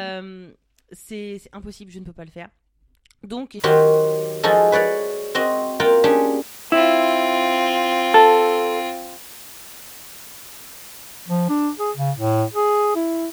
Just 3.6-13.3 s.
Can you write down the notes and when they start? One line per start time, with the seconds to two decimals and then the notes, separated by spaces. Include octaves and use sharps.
3.64 D#3 F#3 F#4 G4 C5 C6
4.43 F3 G#3 D#4 F#4 G#4 A4
4.72 B4 C#5 D5 F#5
5.35 C4 F#4 D#5
5.80 A#3 F4 F#5 G5 A#5
6.04 C#4 D4 G4 G#4
6.72 C4 E4 F4
8.14 A4
11.28 F3
11.49 D4
11.79 G#4
11.97 C#3
12.18 A2
12.54 G#4
12.96 E4